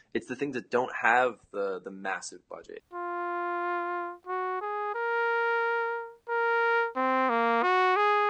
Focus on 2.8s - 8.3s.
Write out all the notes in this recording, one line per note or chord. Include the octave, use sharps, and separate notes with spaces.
F4
F#4
G#4
A#4
A#4
C4
A#3
F#4
G#4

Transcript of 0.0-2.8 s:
it's the things that don't have the the massive budget.